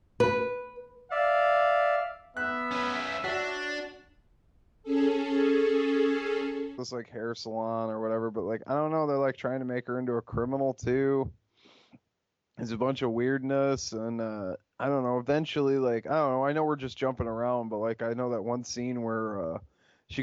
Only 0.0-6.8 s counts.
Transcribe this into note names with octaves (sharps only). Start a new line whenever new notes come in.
B4
D5 E5 F5
B3 E5 F#6
C#4 B4
D4 F#4 C#5
C#4 G#4 A4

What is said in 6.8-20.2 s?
this like hair salon or whatever, but like I don't know, they're like trying to make her into a criminal too. There's a bunch of weirdness, and uh, I don't know. Eventually, like I don't know. I know we're just jumping around, but like I know that one scene where uh, she